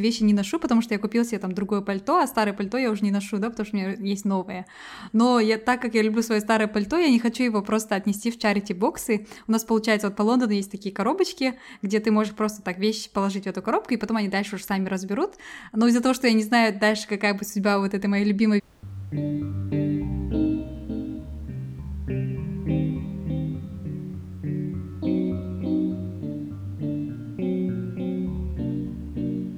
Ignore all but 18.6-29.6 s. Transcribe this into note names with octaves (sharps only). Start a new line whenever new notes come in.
G2
D3 G3 D4
G2
D3 G3 D4
C2
A#2 A3 C4 D#4
C2
A#2 A3 C4 D#4
D2
C3 G3
D2
C3 G3
D#2
D#3 G3 C4
D#2
D#3 G3 C4
F#2
D3 F#3
F#2
D3 F#3
F#2
F#3 C4 D#4
F#2
F#3 C4 D#4
G2
D3 A3 D4
G2
D3 A3 D4
A#2
F#3 C4
A#2
F#3 C4
D2
C3 F#3 A#3 D4
D2
C3 F#3 A#3 D4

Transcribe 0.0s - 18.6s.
вещи не ношу, потому что я купила себе там другое пальто, а старое пальто я уже не ношу, да, потому что у меня есть новое. Но я, так как я люблю свое старое пальто, я не хочу его просто отнести в чарити боксы. У нас, получается, вот по Лондону есть такие коробочки, где ты можешь просто так вещи положить в эту коробку, и потом они дальше уже сами разберут. Но из-за того, что я не знаю дальше, какая будет судьба вот этой моей любимой